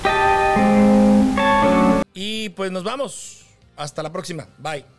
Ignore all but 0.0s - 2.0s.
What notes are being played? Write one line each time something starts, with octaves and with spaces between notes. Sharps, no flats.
G4 D#5 G5 A5
G#3 C4
C#5 A5
F#3 A3 C#4 D4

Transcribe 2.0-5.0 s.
Y pues nos vamos. Hasta la próxima. Bye.